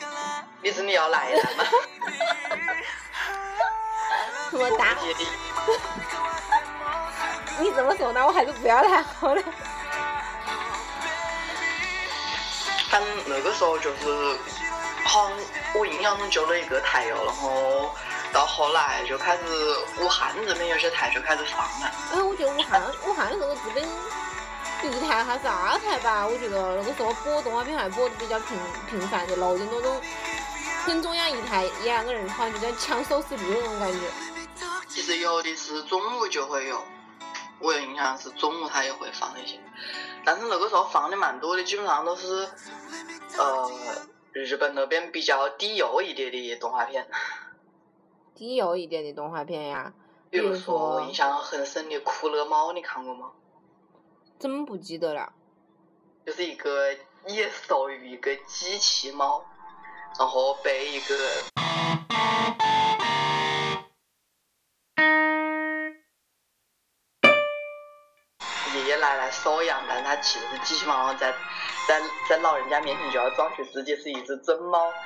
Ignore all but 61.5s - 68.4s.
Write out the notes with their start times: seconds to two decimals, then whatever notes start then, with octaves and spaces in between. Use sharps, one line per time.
61.57 D2 E3
62.10 A3 A#3
62.60 F#3 A4
63.00 G4 A#4
64.98 D#4
67.24 D5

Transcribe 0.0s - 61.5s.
你真的要来了吗？什么大？你这么说，那我还是不要太好了。但那个时候就是，好像我印象中就那一个台哟，然后到后来就开始武汉这边有些台就开始放了。哎，我觉得武汉武汉那个这边一台还是二台吧，我觉得那个时候播动画片还播的比较频频繁的，六点多钟跟中央一台一两个人好像就在抢收视率那种感觉。其实有的是中午就会有，我有印象是中午它也会放一些，但是那个时候放的蛮多的，基本上都是呃日本那边比较低幼一点的动画片，低幼一点的动画片呀，比如说印象很深的《酷乐猫》，你看过吗？怎么不记得了？就是一个野兽与一个机器猫，然后被一个